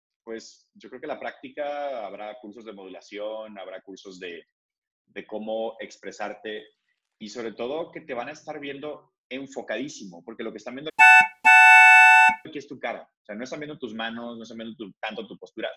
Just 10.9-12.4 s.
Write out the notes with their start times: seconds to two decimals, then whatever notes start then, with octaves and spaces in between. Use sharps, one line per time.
10.99 F#5 A5
11.45 F#5 A5